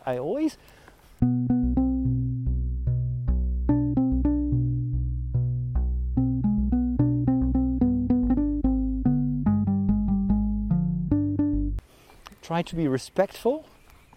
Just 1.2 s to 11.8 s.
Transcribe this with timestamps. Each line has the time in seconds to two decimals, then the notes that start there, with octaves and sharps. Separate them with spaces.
1.22 B2 B3
1.50 B3
1.63 B1
1.77 C4
2.05 B2
2.46 B1
2.87 B2
3.28 B1
3.69 B2 D4
3.97 C4
4.11 B1
4.25 D4
4.52 B2
4.93 B1
5.34 B2
5.75 B1
6.17 B2 C4
6.44 G#3
6.58 B1
6.72 B3
6.99 B2 D4
7.27 C4
7.41 B1
7.55 C4
7.81 G2 B3
8.10 B3
8.22 G#1
8.30 C4
8.37 D4
8.64 G#1 C4
9.05 D3 B3
9.46 G2 G#3
9.67 G3
9.88 G#1 G#3
10.08 G3
10.29 G#1 G#3
10.70 D3 F3
11.11 G2 D4
11.39 D4
11.53 G1